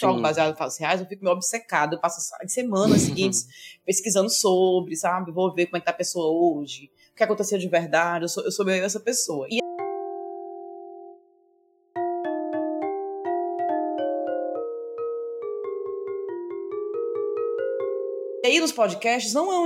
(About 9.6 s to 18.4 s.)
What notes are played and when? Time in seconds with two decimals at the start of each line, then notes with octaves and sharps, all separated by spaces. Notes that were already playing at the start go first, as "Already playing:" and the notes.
Already playing: F4 F5
9.79 G4 G5
11.96 F4 F5
12.25 D#4 D#5
12.53 D#4 D#5
12.82 G4 G5
13.25 F4 F5
13.59 F5
13.69 D#4 D#5
13.98 C#5
14.27 C5
14.55 A#4
14.98 A#4
15.42 G#4
15.64 G4
15.86 G4
16.07 G4
16.29 F4
16.50 G4
16.72 G#4
16.94 A#4
17.15 G#4
17.37 A#4
17.58 C5
17.80 G4